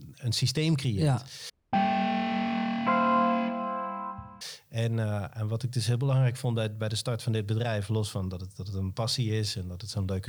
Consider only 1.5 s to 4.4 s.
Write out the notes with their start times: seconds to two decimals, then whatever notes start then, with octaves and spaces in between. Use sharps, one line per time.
1.73 G3 A#3 E5 G5
2.87 E4 C5 F5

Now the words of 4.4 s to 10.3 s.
En, uh, en wat ik dus heel belangrijk vond bij, bij de start van dit bedrijf, los van dat het, dat het een passie is en dat het zo'n leuke